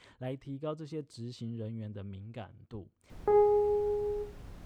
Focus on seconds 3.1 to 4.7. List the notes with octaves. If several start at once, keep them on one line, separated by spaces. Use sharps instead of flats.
G#4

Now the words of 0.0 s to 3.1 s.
来提高这些执行人员的敏感度。